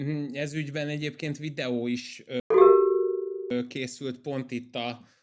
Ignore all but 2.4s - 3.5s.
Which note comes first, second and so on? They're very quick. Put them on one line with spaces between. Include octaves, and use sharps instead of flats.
A4 F#4 G4 A#4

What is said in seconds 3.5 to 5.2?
készült pont itt a,